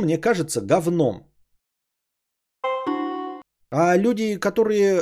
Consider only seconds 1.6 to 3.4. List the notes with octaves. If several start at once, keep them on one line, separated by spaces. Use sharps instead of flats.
C5
D4 E4 F#4